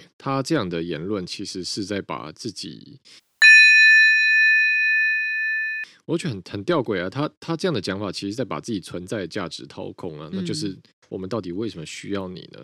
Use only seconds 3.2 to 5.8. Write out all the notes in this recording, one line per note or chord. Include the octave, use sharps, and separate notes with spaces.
A6 D#7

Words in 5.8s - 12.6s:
我觉得很很吊诡啊。他他这样的讲法，其实在把自己存在的价值掏空啊。那就是我们到底为什么需要你呢？